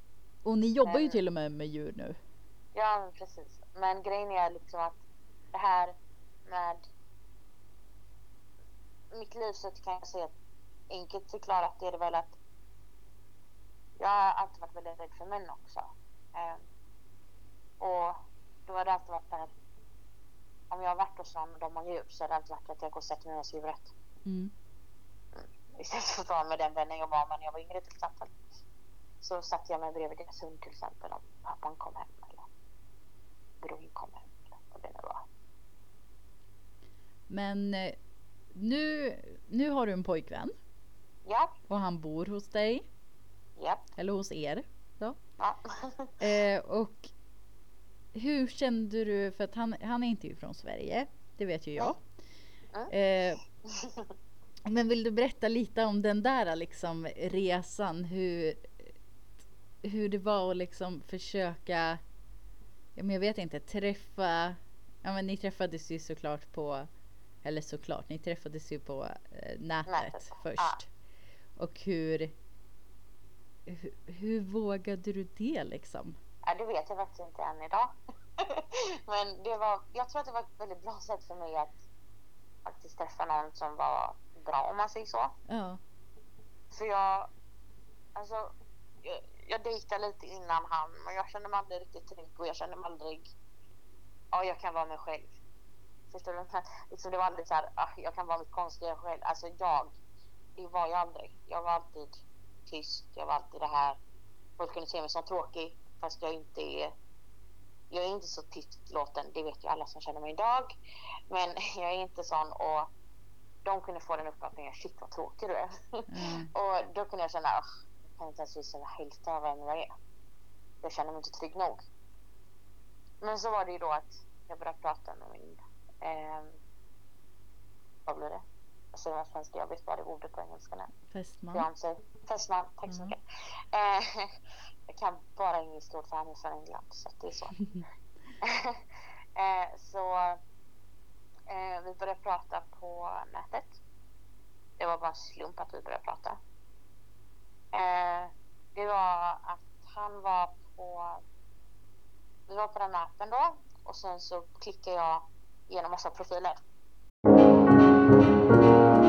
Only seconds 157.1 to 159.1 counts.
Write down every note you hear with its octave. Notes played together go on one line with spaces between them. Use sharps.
G#2 D#3 G#3 C#4 G#4
C#3 G#3 F#4
G#2 C#3 G#3 C#4 G#4
A#2 C#3 A#3 F#4 A#4
G#3 D#4